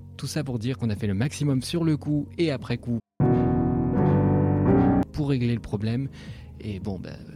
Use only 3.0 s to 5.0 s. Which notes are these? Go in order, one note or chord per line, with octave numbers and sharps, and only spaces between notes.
F#1 E2 B2
G1 G2 F#3 B3
B1 B2 G3 C#4 G4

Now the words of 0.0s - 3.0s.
Tout ça pour dire qu'on a fait le maximum sur le coup et après coup